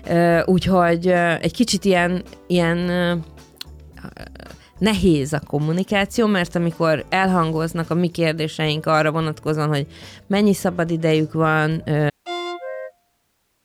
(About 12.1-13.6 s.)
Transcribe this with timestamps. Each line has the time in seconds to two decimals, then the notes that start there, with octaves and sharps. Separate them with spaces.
12.27 F4 F5
12.60 C5 D#5